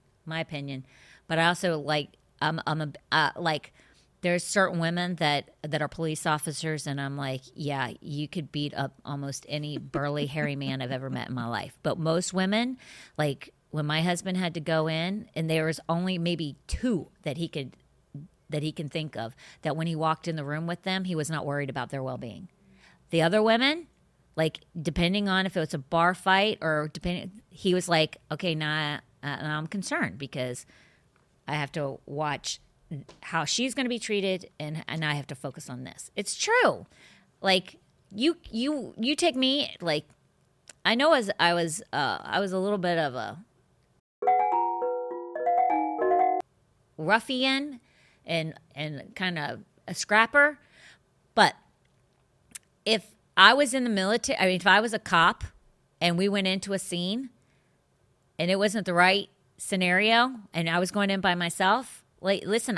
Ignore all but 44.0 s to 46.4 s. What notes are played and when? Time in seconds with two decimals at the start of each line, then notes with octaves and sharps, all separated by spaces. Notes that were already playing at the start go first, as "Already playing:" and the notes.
44.22 G#4 B4 F#5
44.39 G#5
44.52 F4 A#5
44.82 B4
45.11 F4
45.35 B4 D#5
45.46 F5
45.58 F#5
45.70 D#4 G#5
45.98 F#4 A#4 D#5
46.11 F5
46.19 F#5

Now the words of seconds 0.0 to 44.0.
my opinion. But I also like I'm I'm a uh, like there's certain women that that are police officers and i'm like yeah you could beat up almost any burly hairy man i've ever met in my life. But most women like when my husband had to go in and there was only maybe two that he could that he can think of that when he walked in the room with them he was not worried about their well-being. The other women like depending on if it was a bar fight or depending he was like okay now nah, uh, i'm concerned because i have to watch how she's going to be treated and and I have to focus on this. It's true. Like you you you take me like I know as I was uh I was a little bit of a